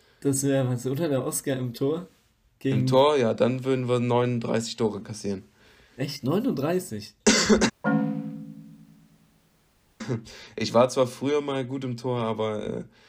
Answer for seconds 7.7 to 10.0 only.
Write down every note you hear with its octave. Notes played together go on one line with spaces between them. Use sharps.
D#3 E3 G#3 A3 C#4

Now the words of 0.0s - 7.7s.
Das wäre was, oder der Oscar im Tor? Gegen... Im Tor, ja, dann würden wir 39 Tore kassieren. Echt? 39?